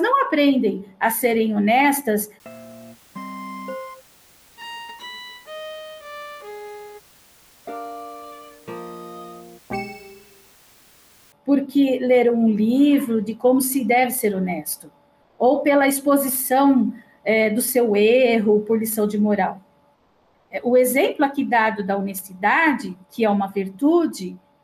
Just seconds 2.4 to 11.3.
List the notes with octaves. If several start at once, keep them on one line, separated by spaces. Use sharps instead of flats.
A#2 C5 E5
G3 C4 D#5 C6
C5
A#5
B5
D#5
D5
G#4
D4 A#4 D5 F5
F3 A#3 D#5
B1 G#3 G4 C#7 E7